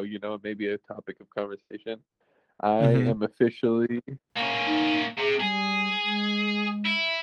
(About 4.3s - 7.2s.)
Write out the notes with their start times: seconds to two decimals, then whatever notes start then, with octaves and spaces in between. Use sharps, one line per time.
4.37 A#3 C#4
4.67 D#4
5.18 C3 G#4
5.41 G3 G#4
6.04 G#3
6.85 E4